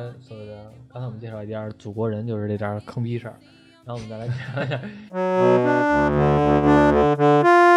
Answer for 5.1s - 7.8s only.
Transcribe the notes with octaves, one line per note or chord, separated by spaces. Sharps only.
F#3
B2
D4
D2
D3
D2
D4
D3
D3
F4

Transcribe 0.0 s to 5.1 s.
所谓的，刚才我们介绍一点祖国人，就是这点坑逼事儿。然后我们再来讲一下